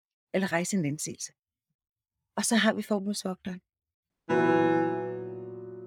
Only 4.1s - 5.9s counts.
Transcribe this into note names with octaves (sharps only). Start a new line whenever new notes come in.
A#2 E3 F#3 B3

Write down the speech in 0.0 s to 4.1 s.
eller rejse en indsigelse. Og så har vi formålsvogteren.